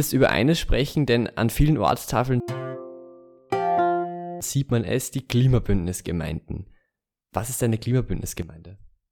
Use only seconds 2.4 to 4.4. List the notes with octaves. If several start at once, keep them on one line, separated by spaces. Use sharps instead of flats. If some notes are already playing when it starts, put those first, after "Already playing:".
Already playing: F4
C3
F3 G4
F4